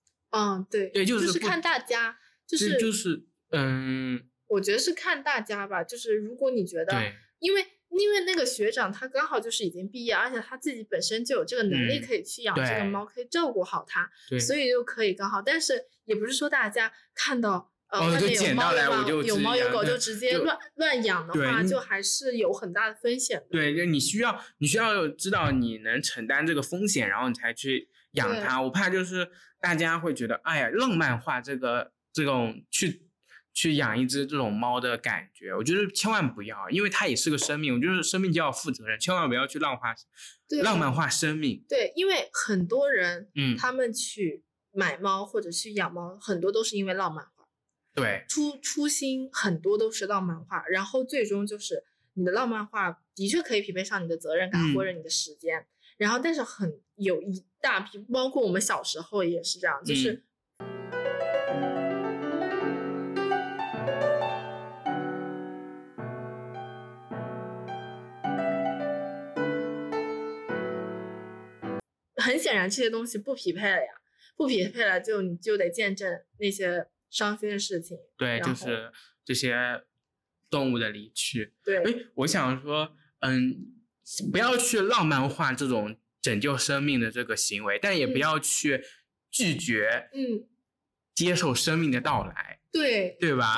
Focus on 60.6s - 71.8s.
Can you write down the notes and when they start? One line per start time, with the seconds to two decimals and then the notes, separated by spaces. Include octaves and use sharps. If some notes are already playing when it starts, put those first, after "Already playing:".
Already playing: B2 F#3 A3 G4
60.92 B4
61.05 C#5
61.20 E5
61.34 C#5
61.47 C#3 F#3 B3 G5
61.62 F#5
61.76 E5
61.90 G4
62.04 A4
62.22 D4
62.31 E4
62.41 F#4
62.51 G4
62.60 C#3 F#3 B3 A4
63.16 G4
63.31 F#5
63.59 A5
63.73 B2 A3
63.87 C#5
64.01 D5
64.21 A5
64.29 G5
64.85 D3 F#3 B3 F#5
65.98 B2 A3
66.54 G5
67.11 B2 F#3 A3
67.68 G5
68.24 C#3 G3 B3 F#5
68.38 E5
68.52 E5
68.65 F#5
68.80 D5
69.36 D3 A3 B4
69.92 A4
70.49 A2 F#3 A3 B4
71.62 A2 G3 B3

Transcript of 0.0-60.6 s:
嗯对对就是就是看大家，就是就是，嗯，我觉得是看大家吧，就是如果你觉得。因为因为那个学长他刚好就是已经毕业，而且他自己本身就有这个能力嗯可以去养这个对猫，可以照顾好它，对，所以就可以刚好。但是也不是说大家看到呃，哦外面有猫来有猫有猫有狗，就直接乱乱养的话，就还是有很大的风险的。对，就你需要你需要知道你能承担这个风险，然后你才去养它。我怕就是大家会觉得，哎呀，浪漫化这个这种去去养一只这种猫的感觉，我觉得千万不要，因为它也是个生命，我觉得生命就要负责任，千万不要去浪化浪漫化生命。对，因为很多人嗯，他们去买猫或者去养猫，很多都是因为浪漫化，对。初初心很多都是浪漫化，然后最终就是你的浪漫化的确可以匹配上你的责任感嗯。或者你的时间，然后但是很有一大批，包括我们小时候也是这样，嗯就是